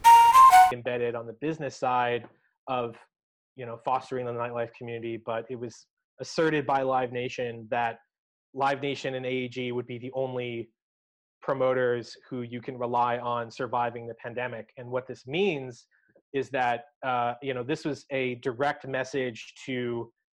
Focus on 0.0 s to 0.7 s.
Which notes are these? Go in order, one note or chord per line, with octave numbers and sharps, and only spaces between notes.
A#5
C6
F#5